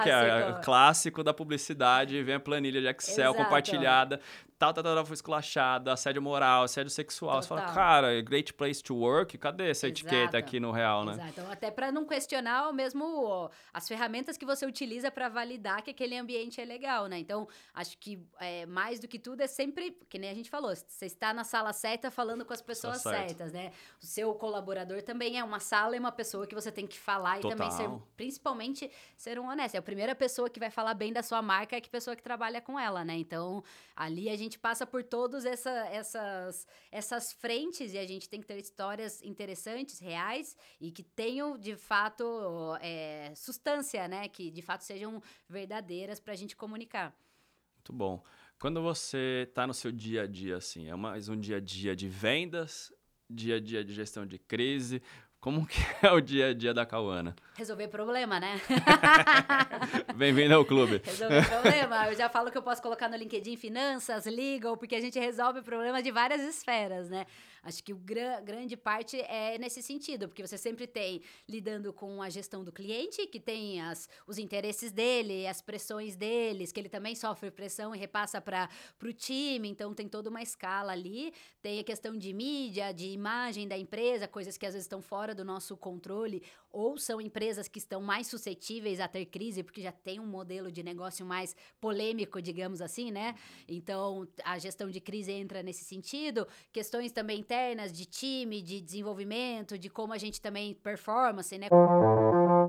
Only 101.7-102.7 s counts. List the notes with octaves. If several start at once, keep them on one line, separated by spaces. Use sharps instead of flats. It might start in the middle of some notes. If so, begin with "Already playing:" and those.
F3
F3
A2
A2
F3
F3